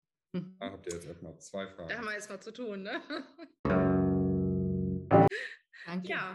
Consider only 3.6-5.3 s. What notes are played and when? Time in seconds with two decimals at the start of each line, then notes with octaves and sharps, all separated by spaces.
3.65 C#2 F#2
5.11 A1 D3 G3